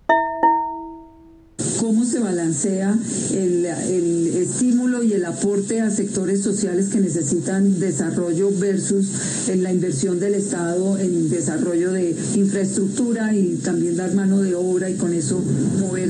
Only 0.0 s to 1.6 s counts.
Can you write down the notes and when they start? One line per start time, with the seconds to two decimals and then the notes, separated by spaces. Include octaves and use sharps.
0.09 E4 E5
0.43 E4